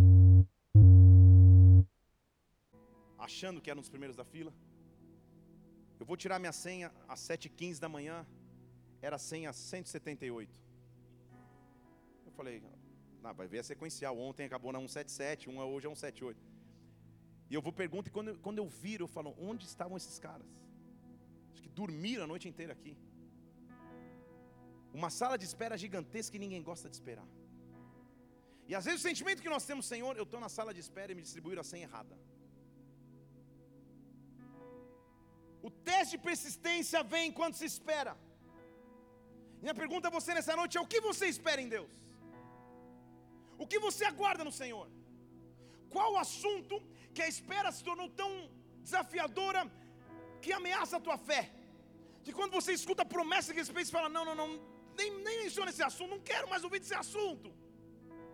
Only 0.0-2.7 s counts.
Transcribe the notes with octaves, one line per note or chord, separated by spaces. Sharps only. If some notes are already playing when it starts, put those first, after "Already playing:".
Already playing: F#2
G#2
F#2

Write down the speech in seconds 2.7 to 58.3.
achando que era um dos primeiros da fila. Eu vou tirar minha senha às 7h15 da manhã, era a senha 178. Eu falei, não, vai ver a sequencial. Ontem acabou na 177, uma hoje é 178. E eu vou perguntar, e quando eu, quando eu viro, eu falo, onde estavam esses caras? Acho que dormiram a noite inteira aqui. Uma sala de espera gigantesca que ninguém gosta de esperar. E às vezes o sentimento que nós temos, Senhor, eu estou na sala de espera e me distribuíram a senha errada. O teste de persistência vem enquanto se espera. Minha pergunta a você nessa noite é: o que você espera em Deus? O que você aguarda no Senhor? Qual o assunto que a espera se tornou tão desafiadora que ameaça a tua fé? Que quando você escuta promessa que respeito, você fala: não, não, não, nem, nem menciona esse assunto, não quero mais ouvir desse assunto.